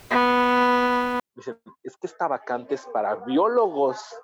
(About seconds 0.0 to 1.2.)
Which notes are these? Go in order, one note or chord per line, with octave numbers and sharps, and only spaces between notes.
B3